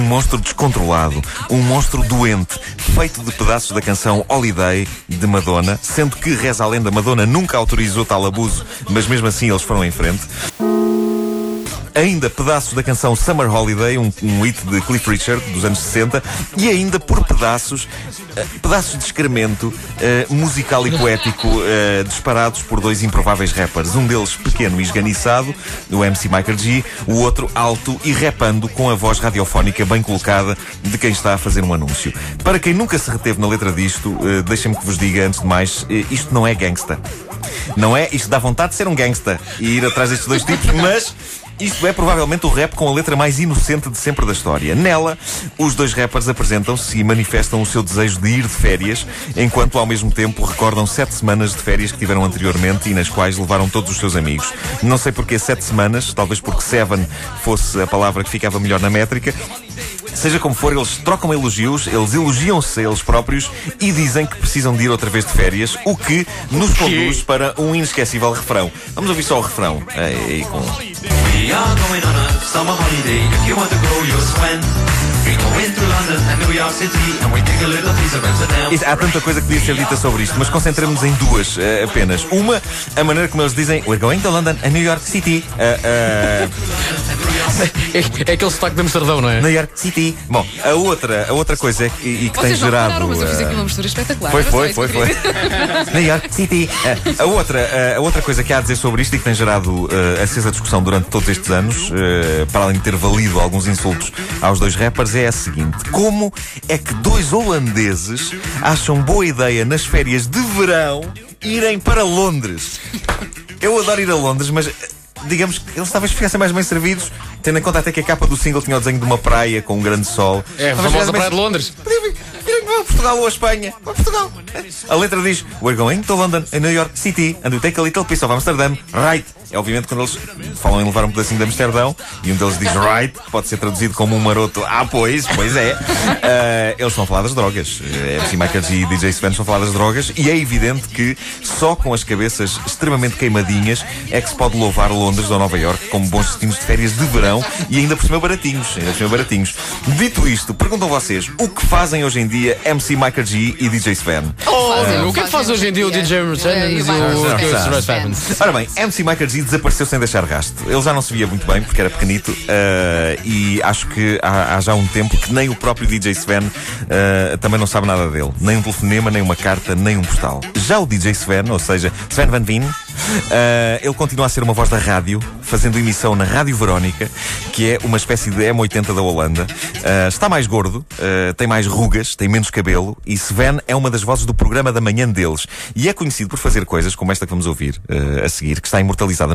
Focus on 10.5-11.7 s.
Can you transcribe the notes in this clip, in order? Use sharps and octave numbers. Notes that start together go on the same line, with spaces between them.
A3 F4 G#4